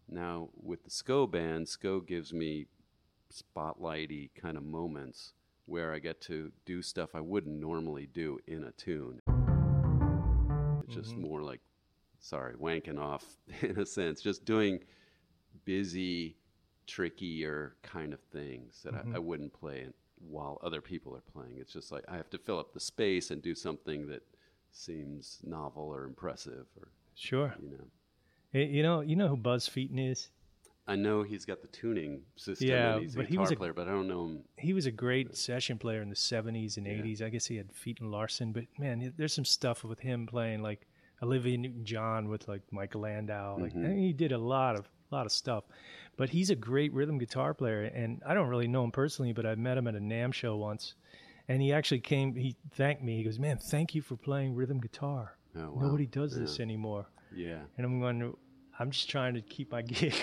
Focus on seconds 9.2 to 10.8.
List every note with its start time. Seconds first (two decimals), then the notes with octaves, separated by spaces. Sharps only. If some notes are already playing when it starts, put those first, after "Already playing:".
9.27 D1 G1 B2
9.47 D2 G2 C#3 F3
9.83 B2 D#3
10.01 C2 G2 D4
10.23 A#1
10.50 D3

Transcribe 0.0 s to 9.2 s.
Now, with the Sco band, Sco gives me spotlighty kind of moments where I get to do stuff I wouldn't normally do in a tune.